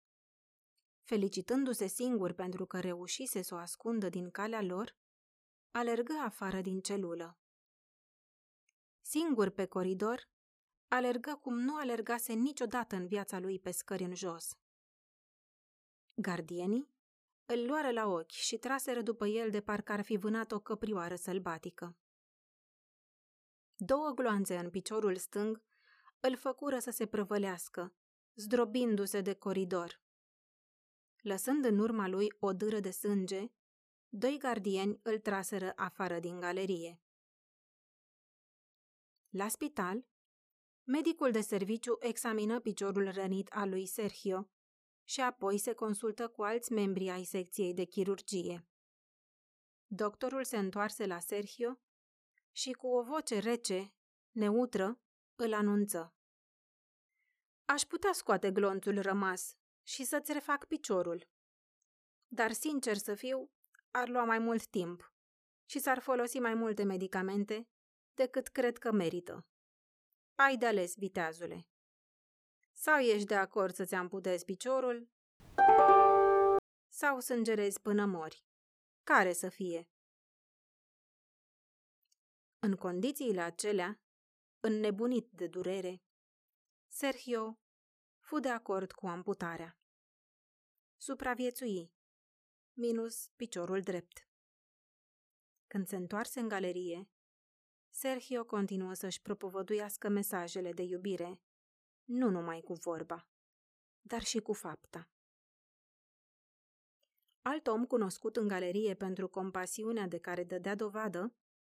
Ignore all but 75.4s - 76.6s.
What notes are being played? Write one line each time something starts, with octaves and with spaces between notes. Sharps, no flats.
G5
A4
D5
G4